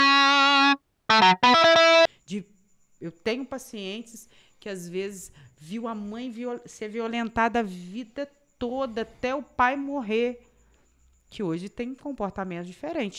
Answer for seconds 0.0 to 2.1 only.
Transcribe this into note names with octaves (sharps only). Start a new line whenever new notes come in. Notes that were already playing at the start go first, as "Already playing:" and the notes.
Already playing: C#4
A3
F#3
B3
E4
E4
E4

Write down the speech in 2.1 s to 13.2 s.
De, eu tenho pacientes que às vezes viu a mãe viol- ser violentada a vida toda, até o pai morrer que hoje tem um comportamento diferente.